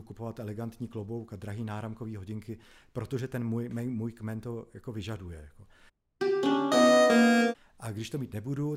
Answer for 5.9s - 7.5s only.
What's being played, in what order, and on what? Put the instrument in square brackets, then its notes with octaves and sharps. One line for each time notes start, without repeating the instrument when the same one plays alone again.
[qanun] G4
C#4 D4
[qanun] B3 E4 [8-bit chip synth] D#5
[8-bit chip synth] A#3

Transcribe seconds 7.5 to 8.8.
A když to mít nebudu,